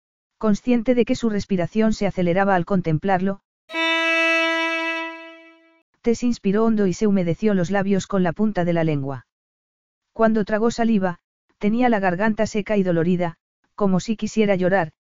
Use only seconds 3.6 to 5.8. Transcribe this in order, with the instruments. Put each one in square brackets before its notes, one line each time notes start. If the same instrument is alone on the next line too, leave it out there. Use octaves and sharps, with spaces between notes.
[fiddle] E4